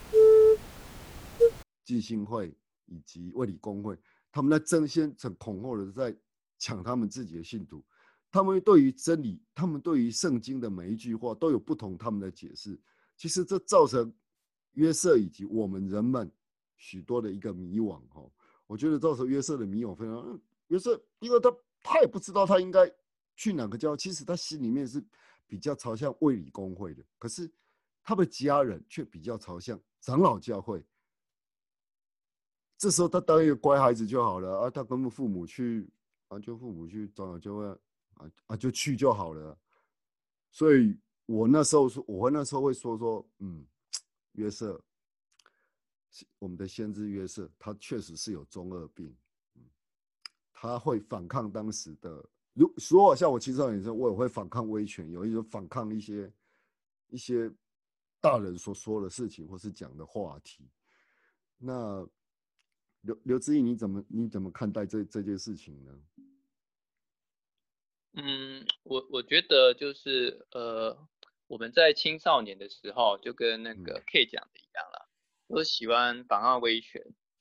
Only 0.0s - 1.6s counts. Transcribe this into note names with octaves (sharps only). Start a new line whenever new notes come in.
A4
A#4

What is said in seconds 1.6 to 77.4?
浸信会以及卫理公会，他们在争先恐后的在抢他们自己的信徒。他们对于真理，他们对于圣经的每一句话都有不同他们的解释。其实这造成约瑟以及我们人们许多的一个迷惘。哈，我觉得造成约瑟的迷惘非常。约瑟，因为他他也不知道他应该去哪个教。其实他心里面是比较朝向卫理公会的，可是他的家人却比较朝向长老教会。这时候他当一个乖孩子就好了啊，他跟父母去啊，就父母去长老教会。啊啊，就去就好了。所以我那时候说，我那时候会说说，嗯，约瑟，我们的先知约瑟，他确实是有中二病，嗯，他会反抗当时的，如说像我青少年时候，我也会反抗威权，有一种反抗一些一些大人所说的事情或是讲的话题。那刘刘志毅，你怎么你怎么看待这这件事情呢？嗯，我我觉得就是呃，我们在青少年的时候，就跟那个 K 讲的一样了，都喜欢反抗威权。